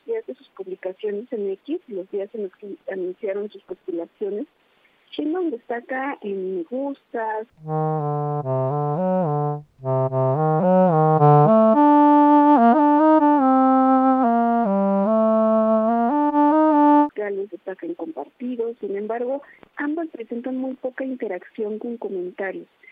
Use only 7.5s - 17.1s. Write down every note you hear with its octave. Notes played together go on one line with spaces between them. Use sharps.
D#3
D3
C3
D3
F#3
D3
C3
C3
D#3
G3
F#3
D#3
D3
A3
D4
A#3
D#4
D4
D#4
D4
C4
A#3
G3
A3
A#3
D4
D4
D#4
D4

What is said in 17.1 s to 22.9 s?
Gales destaca en compartidos, sin embargo, ambas presentan muy poca interacción con comentarios.